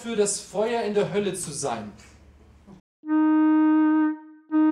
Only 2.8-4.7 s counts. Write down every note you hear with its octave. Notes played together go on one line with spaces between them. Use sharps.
D#4
D#4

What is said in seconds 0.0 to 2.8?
für das Feuer in der Hölle zu sein.